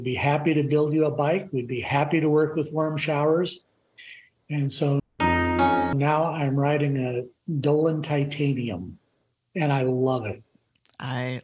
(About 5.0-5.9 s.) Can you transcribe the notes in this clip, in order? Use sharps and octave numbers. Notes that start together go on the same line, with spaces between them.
F2 D#4
C#4